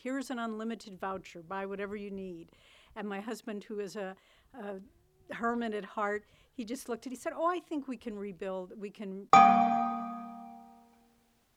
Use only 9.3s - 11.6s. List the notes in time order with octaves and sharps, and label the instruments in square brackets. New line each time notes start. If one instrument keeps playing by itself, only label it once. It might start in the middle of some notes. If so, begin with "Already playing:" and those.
[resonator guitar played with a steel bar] A#3 G5 [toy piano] D#6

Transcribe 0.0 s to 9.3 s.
"Here's an unlimited voucher. Buy whatever you need." And my husband, who is a, a hermit at heart, he just looked at. He said, "Oh, I think we can rebuild. We can